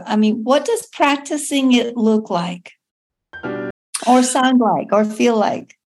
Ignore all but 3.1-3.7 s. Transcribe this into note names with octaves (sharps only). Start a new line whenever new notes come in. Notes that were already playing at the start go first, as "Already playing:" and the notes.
G6
B2 G3 D4 F6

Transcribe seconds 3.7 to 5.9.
or sound like, or feel like?